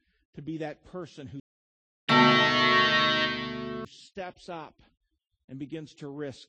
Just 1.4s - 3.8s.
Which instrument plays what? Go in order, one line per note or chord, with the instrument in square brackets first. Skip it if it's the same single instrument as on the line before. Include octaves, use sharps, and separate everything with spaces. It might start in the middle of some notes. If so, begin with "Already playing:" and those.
[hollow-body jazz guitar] D2 B2 [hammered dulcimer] A3 [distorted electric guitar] D#4 A#4